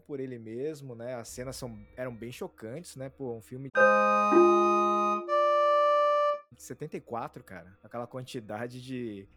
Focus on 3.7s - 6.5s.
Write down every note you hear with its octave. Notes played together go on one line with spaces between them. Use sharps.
G#3 C5 D#6 G6
D4 F4
D5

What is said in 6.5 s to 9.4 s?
de 74, cara. Aquela quantidade de